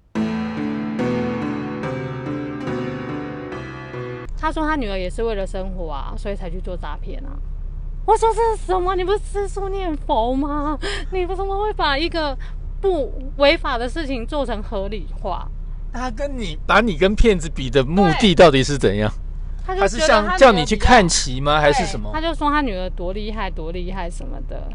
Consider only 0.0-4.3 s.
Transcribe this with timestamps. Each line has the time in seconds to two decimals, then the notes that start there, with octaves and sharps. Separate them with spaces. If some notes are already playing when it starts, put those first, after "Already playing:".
0.15 E2 A2 A3
0.57 D3
0.99 E2 B2 B3
1.42 D3
1.83 D2 C3 C4
2.26 D3
2.60 C4
2.67 D2 B2 B3
3.09 D3
3.52 C2
3.93 B2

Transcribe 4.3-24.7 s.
他说他女儿也是为了生活啊，所以才去做诈骗啊。我说这是什么？你不是吃素念佛吗？你为什么会把一个不违法的事情做成合理化？他跟你把你跟骗子比的目的到底是怎样？他是像叫你去看棋吗？还是什么？他就说他女儿多厉害，多厉害什么的。